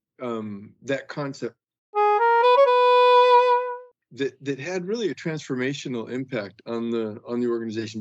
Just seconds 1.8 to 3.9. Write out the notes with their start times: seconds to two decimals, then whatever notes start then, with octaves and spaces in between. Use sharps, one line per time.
1.96 G#4
2.19 A#4
2.43 B4
2.57 C#5
2.67 B4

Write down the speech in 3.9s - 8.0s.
that that had really a transformational impact on the on the organization.